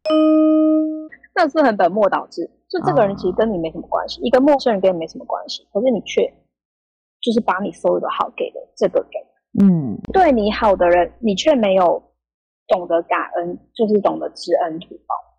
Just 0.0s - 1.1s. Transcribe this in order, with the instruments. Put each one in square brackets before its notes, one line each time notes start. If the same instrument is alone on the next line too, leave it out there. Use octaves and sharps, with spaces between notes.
[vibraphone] D#4 D#5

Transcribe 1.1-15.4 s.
那是很本末倒置。就这个人其实跟你没什么关系，哦、一个陌生人跟你没什么关系，可是你却就是把你所有的好给了这个人，嗯，对你好的人，你却没有懂得感恩，就是懂得知恩图报。